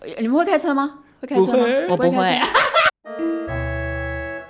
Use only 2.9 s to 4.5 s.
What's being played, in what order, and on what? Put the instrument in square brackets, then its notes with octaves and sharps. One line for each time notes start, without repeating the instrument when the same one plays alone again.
[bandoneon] A3 A#3 D#5
[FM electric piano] E4
[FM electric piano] D2 B2 G5 [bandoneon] E3 C#5 E5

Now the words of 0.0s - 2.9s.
你们会开车吗？会开车吗？我不会。